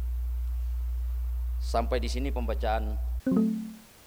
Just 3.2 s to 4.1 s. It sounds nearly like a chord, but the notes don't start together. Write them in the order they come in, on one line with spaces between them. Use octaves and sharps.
C4 F#3 A3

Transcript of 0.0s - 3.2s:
Sampai di sini pembacaan